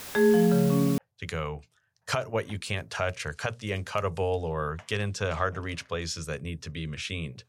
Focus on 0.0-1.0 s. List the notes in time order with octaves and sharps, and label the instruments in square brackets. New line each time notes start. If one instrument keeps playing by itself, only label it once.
[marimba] A3 G#4
F3
C#3
C#4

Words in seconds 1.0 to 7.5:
to go cut what you can't touch or cut the uncuttable or get into hard to reach places that need to be machined.